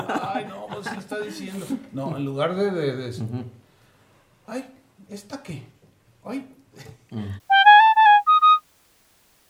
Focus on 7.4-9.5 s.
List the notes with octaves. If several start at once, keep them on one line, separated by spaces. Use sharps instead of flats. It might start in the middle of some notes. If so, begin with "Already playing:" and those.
G5
G#5
A5
A5
G#5
D#6
D#6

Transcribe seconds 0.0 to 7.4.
Ay, no, pues sí está diciendo. No, en lugar de, de, de decir, ay, ¿esta qué? Ay.